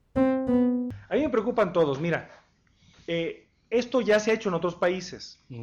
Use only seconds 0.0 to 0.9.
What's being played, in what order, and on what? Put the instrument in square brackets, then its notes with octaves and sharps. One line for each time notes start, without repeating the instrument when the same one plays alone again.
[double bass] C4
B3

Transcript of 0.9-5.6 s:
A mí me preocupan todos. Mira, eh, esto ya se ha hecho en otros países.